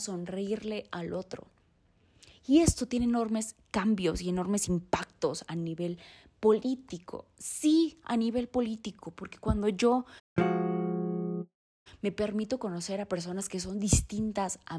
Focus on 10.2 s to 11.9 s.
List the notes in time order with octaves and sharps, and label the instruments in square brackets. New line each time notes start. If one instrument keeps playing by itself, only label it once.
[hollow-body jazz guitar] F3 G#3 F#4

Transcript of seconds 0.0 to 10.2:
sonreírle al otro. Y esto tiene enormes cambios y enormes impactos a nivel político. Sí, a nivel político, porque cuando yo